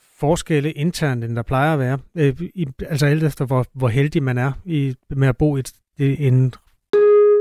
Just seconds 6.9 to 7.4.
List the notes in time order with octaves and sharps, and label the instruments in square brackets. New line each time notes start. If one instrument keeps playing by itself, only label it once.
[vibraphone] G#4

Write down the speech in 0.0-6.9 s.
forskelle internt, end der plejer at være? Øh, i, altså alt efter, hvor, hvor heldig man er i, med at bo i et, en,